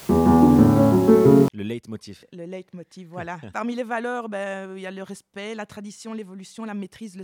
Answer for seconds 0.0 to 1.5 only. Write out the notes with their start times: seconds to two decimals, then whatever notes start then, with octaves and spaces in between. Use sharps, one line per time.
0.09 E2
0.26 E2
0.42 D3
0.59 A2
0.76 C#4
0.92 F#3
1.08 A3
1.25 C#3